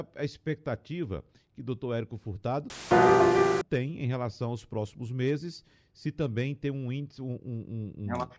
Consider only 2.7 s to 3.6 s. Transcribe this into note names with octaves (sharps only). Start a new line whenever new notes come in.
C2 B2 B3 F4
G4
F4
G4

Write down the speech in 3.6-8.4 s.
tem em relação aos próximos meses, se também tem um índice, um, um, um,